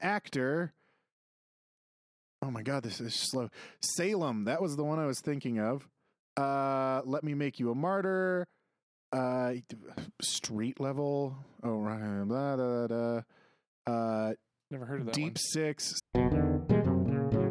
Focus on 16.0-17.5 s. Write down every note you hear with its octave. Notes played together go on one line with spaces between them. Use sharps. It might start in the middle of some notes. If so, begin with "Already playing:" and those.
F#1 B2
E2 D3 D#3
A#2 E3 G3 G#3
F#2 C3
A#2 C#3
A2 C#3 F#3